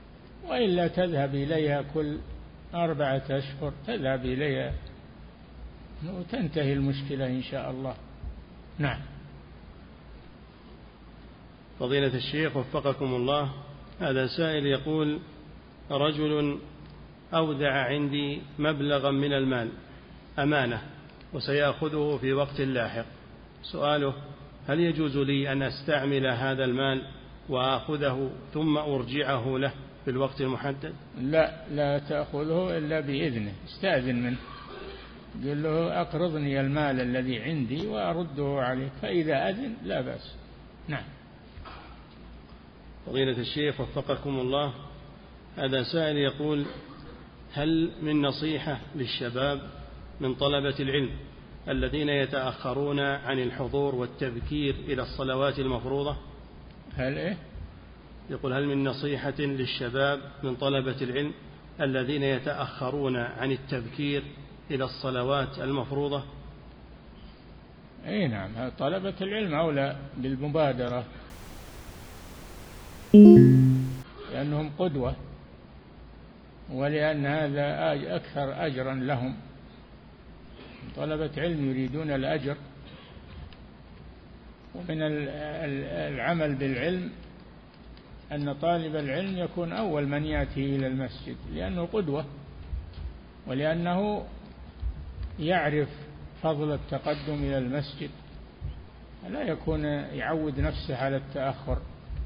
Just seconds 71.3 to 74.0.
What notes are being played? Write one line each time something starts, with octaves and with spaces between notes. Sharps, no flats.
G#3
F4
C3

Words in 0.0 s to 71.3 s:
وإلا تذهب إليها كل أربعة أشهر تذهب إليها وتنتهي المشكلة إن شاء الله. نعم. فضيلة الشيخ وفقكم الله هذا سائل يقول رجل أودع عندي مبلغا من المال أمانة. وسيأخذه في وقت لاحق. سؤاله هل يجوز لي أن أستعمل هذا المال وآخذه ثم أرجعه له في الوقت المحدد؟ لا لا تأخذه إلا بإذنه استأذن منه. قل له أقرضني المال الذي عندي وأرده عليك فإذا أذن لا بأس. نعم. فضيلة الشيخ وفقكم الله هذا سائل يقول هل من نصيحة للشباب من طلبة العلم الذين يتأخرون عن الحضور والتبكير إلى الصلوات المفروضة. هل إيه؟ يقول هل من نصيحة للشباب من طلبة العلم الذين يتأخرون عن التبكير إلى الصلوات المفروضة؟ أي نعم طلبة العلم أولى بالمبادرة